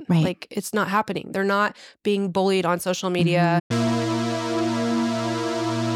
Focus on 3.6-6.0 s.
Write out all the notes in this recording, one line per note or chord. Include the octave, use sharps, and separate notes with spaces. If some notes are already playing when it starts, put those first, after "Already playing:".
A#2 A#3 E4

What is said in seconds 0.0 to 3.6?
Right. Like it's not happening. They're not being bullied on social media.